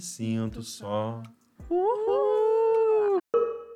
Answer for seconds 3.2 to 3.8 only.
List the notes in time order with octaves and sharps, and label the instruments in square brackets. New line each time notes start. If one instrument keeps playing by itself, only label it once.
[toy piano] A#4